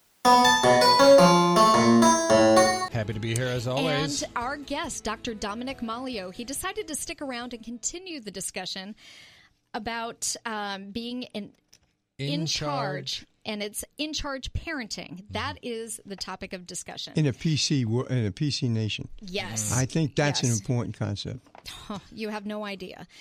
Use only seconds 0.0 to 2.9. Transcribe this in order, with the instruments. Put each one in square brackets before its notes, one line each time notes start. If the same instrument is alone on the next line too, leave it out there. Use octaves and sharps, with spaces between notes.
[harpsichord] B3
A5
B2
B4
C#4
F3
A3
A#2
E4
A2
F#4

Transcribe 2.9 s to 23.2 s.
Happy to be here as always. And our guest, Dr. Dominic Malio, he decided to stick around and continue the discussion about um, being in, in, charge. and it's in charge parenting. That is the topic of discussion. in a PC in a PC nation. yes, I think that's Yes. an important concept. Huh, you have no idea.